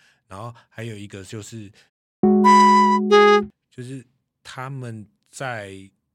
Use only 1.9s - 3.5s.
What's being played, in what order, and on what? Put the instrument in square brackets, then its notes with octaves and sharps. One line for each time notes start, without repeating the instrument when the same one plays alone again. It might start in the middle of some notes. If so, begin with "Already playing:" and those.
[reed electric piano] G#3 F#4
[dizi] B5
G#4